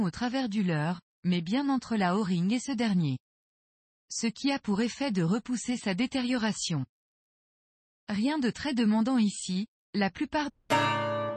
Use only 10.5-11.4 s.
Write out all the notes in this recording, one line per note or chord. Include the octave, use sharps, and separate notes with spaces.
A2 C#3 D4 D5 A#5